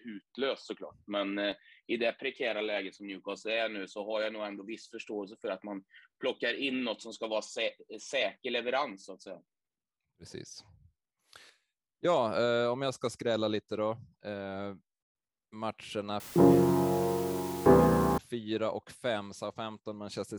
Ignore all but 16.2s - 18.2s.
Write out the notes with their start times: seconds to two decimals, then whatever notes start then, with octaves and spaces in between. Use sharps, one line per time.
16.36 F#2 C#3 F3
17.66 D2 C3 E3 G3 B3